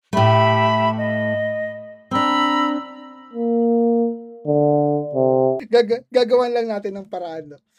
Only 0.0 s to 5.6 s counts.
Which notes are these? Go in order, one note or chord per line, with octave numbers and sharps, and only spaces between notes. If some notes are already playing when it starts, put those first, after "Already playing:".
A2 A3 G4 E5 B5
D#5
C4 D4 A#5 B5 E6
A#3
D3
C3